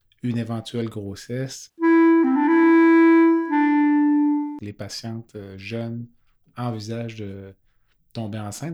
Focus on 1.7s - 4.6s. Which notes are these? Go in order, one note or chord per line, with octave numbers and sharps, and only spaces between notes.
E4
C4
D4
E4
D4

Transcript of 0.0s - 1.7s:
une éventuelle grossesse.